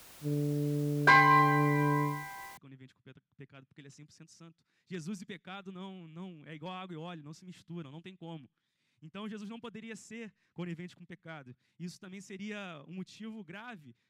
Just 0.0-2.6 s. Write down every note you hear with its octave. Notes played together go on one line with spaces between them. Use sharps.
D3
G5 B5 C6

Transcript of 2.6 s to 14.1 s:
conivente com o pecado, porque ele é 100% santo. Jesus e pecado não, não é igual água e óleo, não se misturam, não tem como. Então Jesus não poderia ser conivente com o pecado. Isso também seria um motivo grave